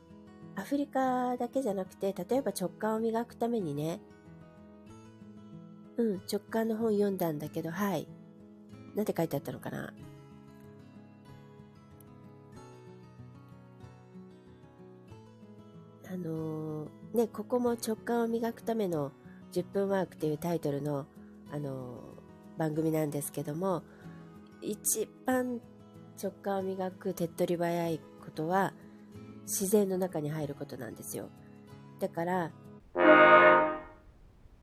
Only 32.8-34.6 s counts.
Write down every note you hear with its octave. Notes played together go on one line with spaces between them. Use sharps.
F2 D#3 G#3 D#4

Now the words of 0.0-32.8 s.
アフリカだけじゃなくて、例えば直感を磨くためにね、うん、直感の本読んだんだけど、はい。なんて書いてあったのかな？あのー、ね、ここも直感を磨くための 10分ワークというタイトルの、あの、番組なんですけども、一番直感を磨く手っ取り早いことは、自然の中に入ることなんですよ。だから、